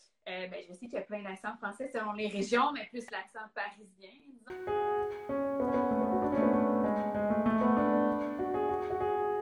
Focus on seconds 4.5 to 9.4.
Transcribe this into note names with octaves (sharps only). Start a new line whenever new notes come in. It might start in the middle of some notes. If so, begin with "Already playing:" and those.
Already playing: F#4
G#4
C#4
B3
C#4
B3
A3
B3
F#4
D4
C#4
A3
B3
A3
G#3
G#3
A3
A3
B3
D4
F#4
G#4
F#4
F#4
G#4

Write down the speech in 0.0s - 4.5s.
Euh, ben, je sais qu'il y a plein d'accents français selon les régions, mais plus l'accent parisien, disons.